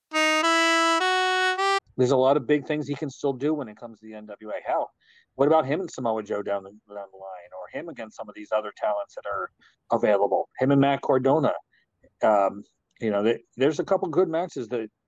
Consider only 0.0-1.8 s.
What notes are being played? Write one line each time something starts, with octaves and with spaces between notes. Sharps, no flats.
D#4
E4
F#4
G4